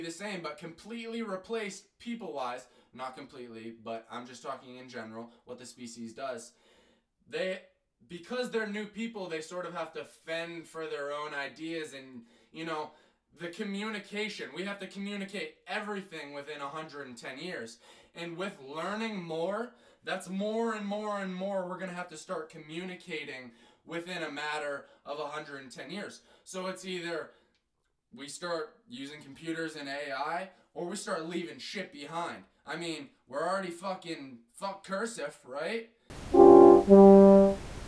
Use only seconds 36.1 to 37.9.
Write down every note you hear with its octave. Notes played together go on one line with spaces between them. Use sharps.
G2 C#4 F4 G4
G3